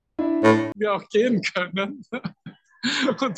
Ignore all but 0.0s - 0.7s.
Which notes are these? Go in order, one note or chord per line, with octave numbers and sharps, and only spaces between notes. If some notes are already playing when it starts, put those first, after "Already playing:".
D4 E4
A2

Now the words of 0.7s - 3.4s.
wir auch gehen können und